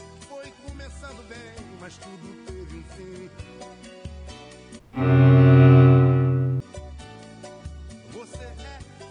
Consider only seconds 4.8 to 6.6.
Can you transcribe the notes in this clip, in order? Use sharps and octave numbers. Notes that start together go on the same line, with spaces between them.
F#2 C3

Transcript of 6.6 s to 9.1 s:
Você é